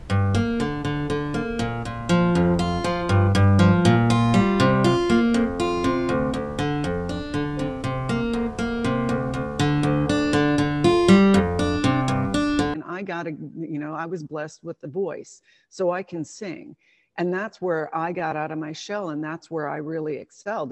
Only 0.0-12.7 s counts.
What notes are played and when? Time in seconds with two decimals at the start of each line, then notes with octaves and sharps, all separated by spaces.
0.10 G2
0.35 A#3
0.60 D3
0.85 D3
1.10 D3
1.34 A#3
1.59 A#2
1.85 A#2
2.09 F3
2.35 F2
2.59 F4
2.84 F3
3.09 G2
3.35 G2
3.59 F3
3.85 A#2
4.10 F4
4.34 G3
4.60 C3
4.84 F4
5.10 A#3
5.34 F2
5.60 F4
5.84 C3
6.09 D2
6.34 D2
6.59 D3
6.84 F2
7.09 D4
7.34 D3
7.59 C3
7.84 C3
8.09 A#3
8.33 D2
8.59 A#3
8.84 C3
9.09 D2
9.34 D2
9.59 D3
9.83 D2
10.09 D4
10.33 D3
10.58 D3
10.84 F4
11.08 G3
11.34 F2
11.59 D4
11.84 C3
12.08 G2
12.34 D4
12.59 D3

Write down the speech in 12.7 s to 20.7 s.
And i got a you know i was blessed with the voice so i can sing. And that's where i got out of my shell and that's where i really excelled.